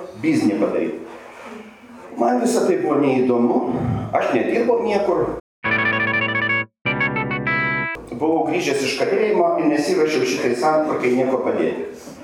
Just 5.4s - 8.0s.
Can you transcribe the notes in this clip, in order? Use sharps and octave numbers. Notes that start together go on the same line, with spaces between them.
A2 G3 B3 C#5
D5
C#5
D5
C#5
D5
C#5
D5
C#5
D5
C#5
D5
C#5
C#2 B2 G3 D5
C#5
A4
F#4
E4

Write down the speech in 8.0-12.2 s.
buvau grįžęs iš kalėjimo ir nesirašiau šitai santvarkai nieko padėti.